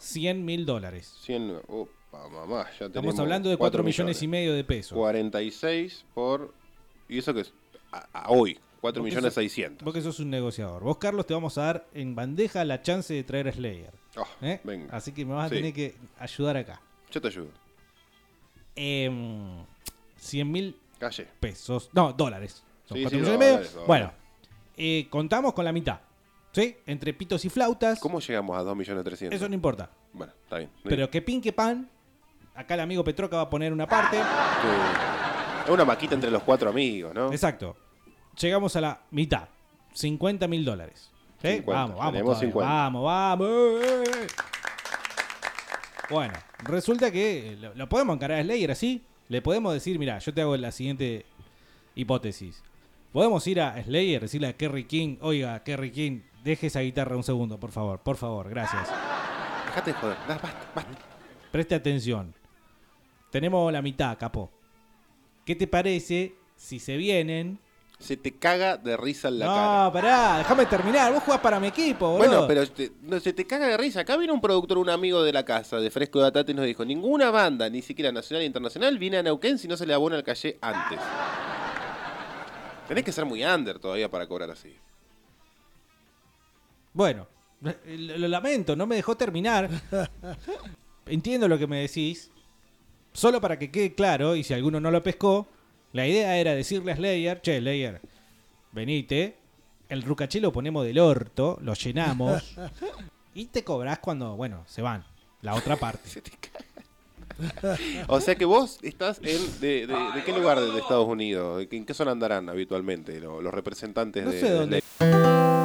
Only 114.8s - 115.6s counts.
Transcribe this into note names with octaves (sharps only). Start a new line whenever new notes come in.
E3
G4
C4